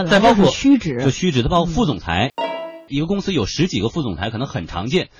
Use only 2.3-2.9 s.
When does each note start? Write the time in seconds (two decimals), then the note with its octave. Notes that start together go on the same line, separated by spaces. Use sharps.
2.38 A#5
2.41 E5
2.44 E4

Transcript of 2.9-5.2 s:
一个公司有十几个副总裁，可能很常见。